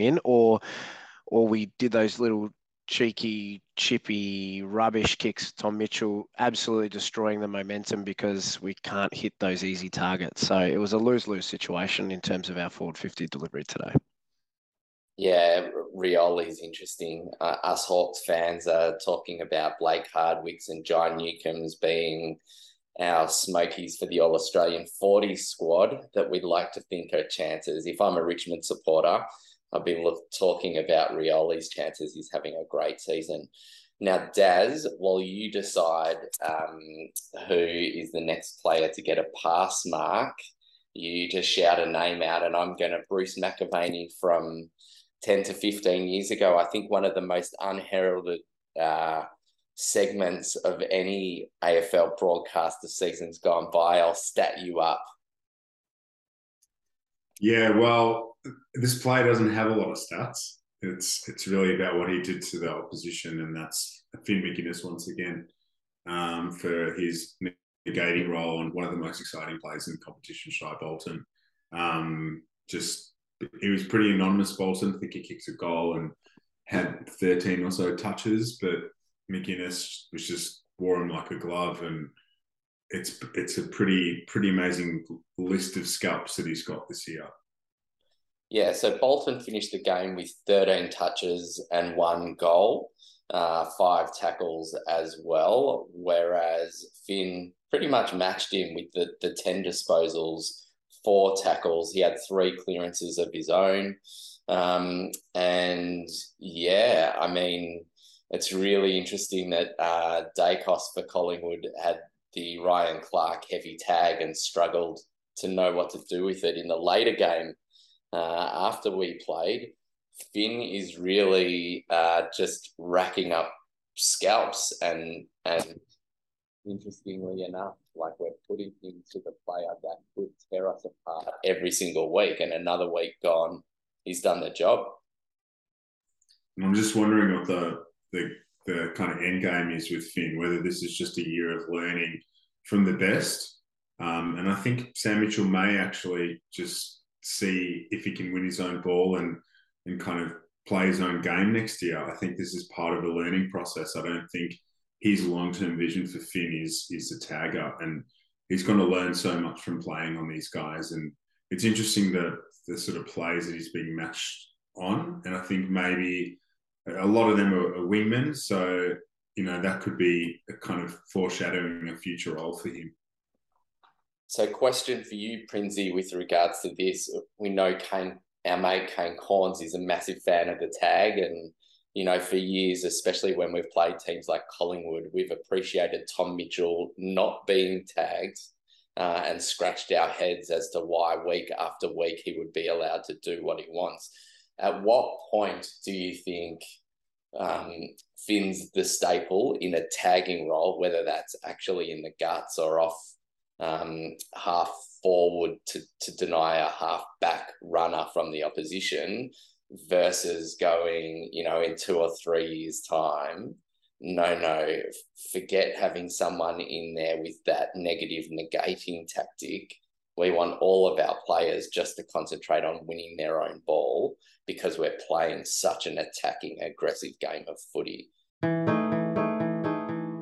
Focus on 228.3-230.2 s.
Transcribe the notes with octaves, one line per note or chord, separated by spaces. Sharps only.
E3
A3 D#4 G#4
E3
A3 D#4 G#4
E3
A3 D#4 G#4
E3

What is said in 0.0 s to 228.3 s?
in, or or we did those little cheeky, chippy, rubbish kicks. Tom Mitchell absolutely destroying the momentum because we can't hit those easy targets. So it was a lose lose situation in terms of our forward 50 delivery today. Yeah, Rioli Rioli's interesting. Uh, us Hawks fans are talking about Blake Hardwicks and Jai Newcombes being our smokies for the All Australian 40 squad that we'd like to think are chances. If I'm a Richmond supporter, I've been look, talking about Rioli's chances. He's having a great season. Now, Daz, while you decide um, who is the next player to get a pass mark, you just shout a name out, and I'm going to Bruce McAvaney from 10 to 15 years ago. I think one of the most unheralded uh, segments of any AFL broadcast of seasons gone by. I'll stat you up. Yeah, well, this player doesn't have a lot of stats. It's it's really about what he did to the opposition, and that's Finn Maginness once again um, for his negating role and one of the most exciting players in the competition, Shai Bolton. Um, just he was pretty anonymous, Bolton. I think he kicks a goal and had 13 or so touches, but Maginness was just wore him like a glove, and it's it's a pretty pretty amazing list of scalps that he's got this year. Yeah, so Bolton finished the game with 13 touches and one goal, uh, five tackles as well, whereas Finn pretty much matched him with the, the 10 disposals, four tackles. He had three clearances of his own. Um, and yeah, I mean, it's really interesting that uh, Daicos for Collingwood had the Ryan Clark heavy tag and struggled to know what to do with it in the later game uh, after we played. Finn is really uh, just racking up scalps and and interestingly enough, like we're putting him to the player that could tear us apart every single week, and another week gone, he's done the job. I'm just wondering what the the the kind of end game is with Finn, whether this is just a year of learning from the best. Um, and I think Sam Mitchell may actually just see if he can win his own ball and and kind of play his own game next year. I think this is part of the learning process. I don't think his long term vision for Finn is is a tagger, and he's going to learn so much from playing on these guys. And it's interesting the the sort of plays that he's being matched on, and I think maybe a lot of them are, are wingmen. So you know that could be a kind of foreshadowing a future role for him. So, question for you, Prinsey, with regards to this. We know Kane, our mate Kane Cornes, is a massive fan of the tag. And, you know, for years, especially when we've played teams like Collingwood, we've appreciated Tom Mitchell not being tagged uh, and scratched our heads as to why week after week he would be allowed to do what he wants. At what point do you think um, Finn's the staple in a tagging role, whether that's actually in the guts or off um, half forward to, to deny a half back runner from the opposition versus going, you know, in two or three years' time. No, no, forget having someone in there with that negative negating tactic. We want all of our players just to concentrate on winning their own ball because we're playing such an attacking, aggressive game of footy.